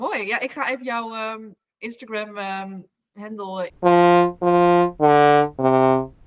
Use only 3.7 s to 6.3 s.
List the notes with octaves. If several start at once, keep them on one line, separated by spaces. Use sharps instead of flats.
F3
F3
D3
C3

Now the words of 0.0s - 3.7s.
mooi. Ja, ik ga even jouw um, Instagram um, handle